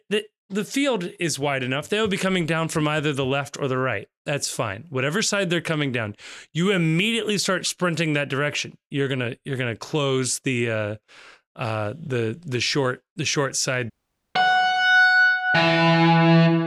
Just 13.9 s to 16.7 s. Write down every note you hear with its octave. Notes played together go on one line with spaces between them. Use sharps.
F#5
E3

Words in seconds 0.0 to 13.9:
the the field is wide enough. They'll be coming down from either the left or the right. That's fine. Whatever side they're coming down, you immediately start sprinting that direction. You're gonna you're gonna close the uh, uh, the the short the short side